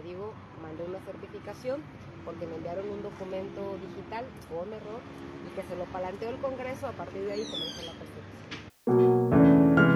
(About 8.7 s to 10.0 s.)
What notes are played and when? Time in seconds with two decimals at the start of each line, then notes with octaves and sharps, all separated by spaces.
8.87 B2 F#3 A#3
9.31 E2 C#3 E3 A3 D4
9.77 C3 E3 G#3 F6